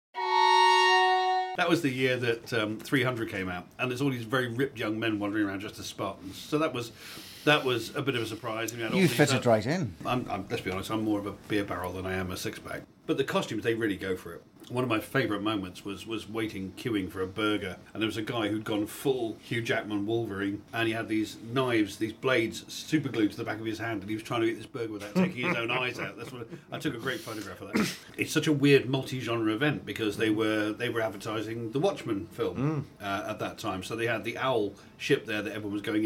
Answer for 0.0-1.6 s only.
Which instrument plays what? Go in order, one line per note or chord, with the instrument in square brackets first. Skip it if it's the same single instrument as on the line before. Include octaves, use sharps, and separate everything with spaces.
[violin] F#4 [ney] A5 [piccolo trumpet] A#5
[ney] F#5